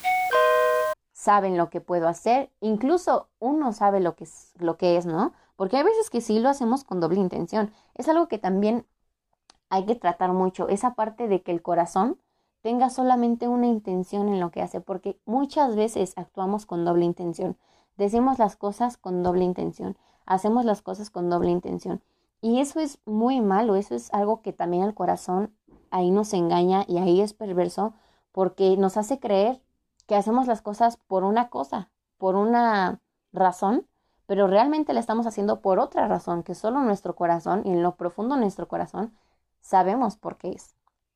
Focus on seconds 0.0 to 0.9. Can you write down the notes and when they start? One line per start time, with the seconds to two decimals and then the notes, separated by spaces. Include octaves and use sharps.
0.04 F#5
0.31 B4 D#5 C6 G6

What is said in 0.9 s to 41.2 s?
saben lo que puedo hacer, incluso uno sabe lo que es, lo que es, ¿no? Porque hay veces que sí lo hacemos con doble intención. Es algo que también hay que tratar mucho, esa parte de que el corazón tenga solamente una intención en lo que hace, porque muchas veces actuamos con doble intención. Decimos las cosas con doble intención, hacemos las cosas con doble intención. Y eso es muy malo, eso es algo que también el corazón ahí nos engaña y ahí es perverso porque nos hace creer que hacemos las cosas por una cosa, por una razón, pero realmente la estamos haciendo por otra razón que solo nuestro corazón y en lo profundo nuestro corazón sabemos por qué es.